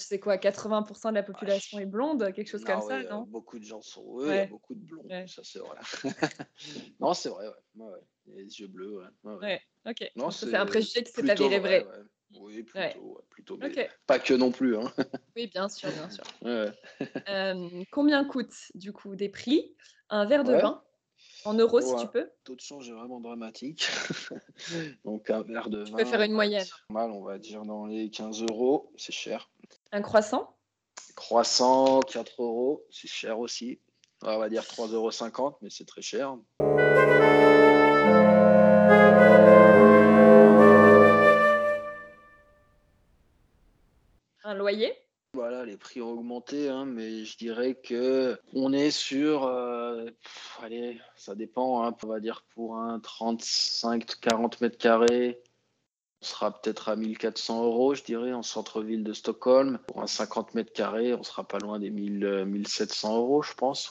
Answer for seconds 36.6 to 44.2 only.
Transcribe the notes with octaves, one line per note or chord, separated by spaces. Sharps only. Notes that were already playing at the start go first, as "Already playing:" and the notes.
Already playing: D2 D3 G#3
B4
C5
B4
A4
A2 F3 G#3
G#4
B4
C5
G#2 E3 A3
D5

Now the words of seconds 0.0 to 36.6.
C'est quoi? 80% de la population est blonde Quelque chose comme ça, non? Beaucoup de gens sont eux, il y a beaucoup de blonds, ça c'est vrai. non, c'est vrai, ouais. Les yeux bleus, ouais. ok. c'est un préjugé qui s'est avéré vrai. Oui, plutôt, plutôt mais pas que non plus. Hein. oui, bien sûr, bien sûr. Euh, combien coûte du coup des prix? Un verre de vin? En euros, si tu peux. Taux de change est vraiment dramatique. Donc, un verre de vin. Tu peux faire une moyenne. Mal, on va dire dans les 15 euros. C'est cher. Un croissant? Croissant, 4 euros. C'est cher aussi. On va dire 3,50 euros, mais c'est très cher.